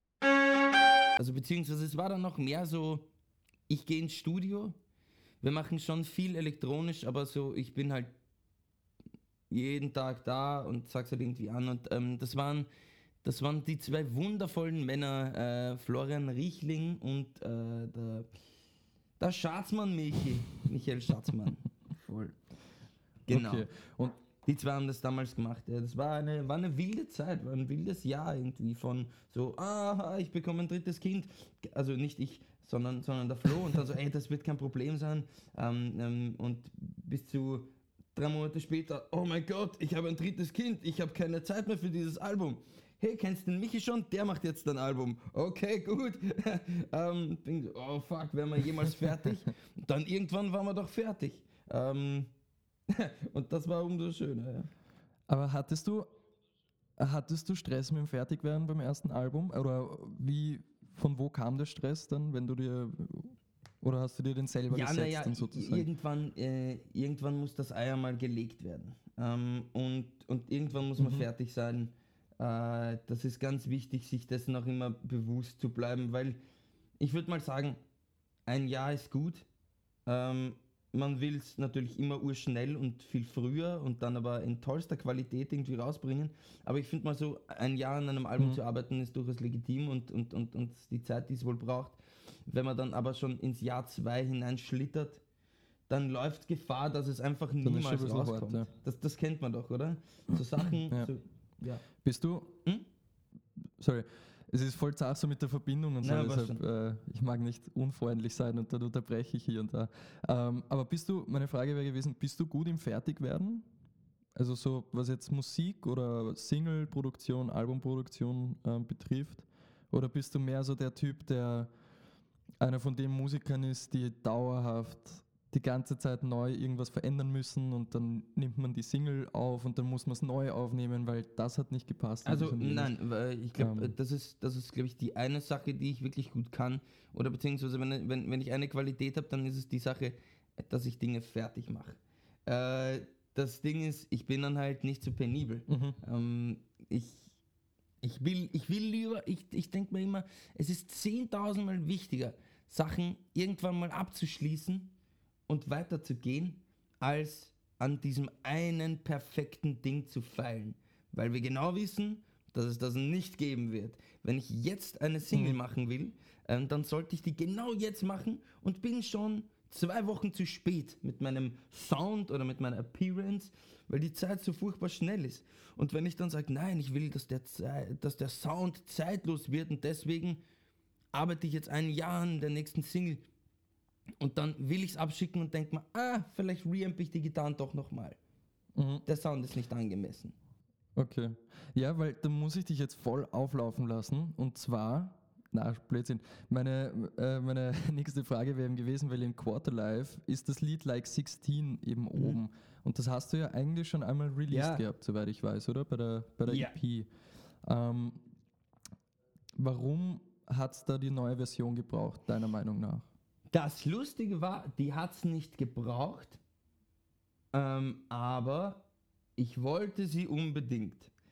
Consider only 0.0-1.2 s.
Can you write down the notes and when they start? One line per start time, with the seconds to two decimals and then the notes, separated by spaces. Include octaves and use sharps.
0.22 C#4 C#5
0.72 G5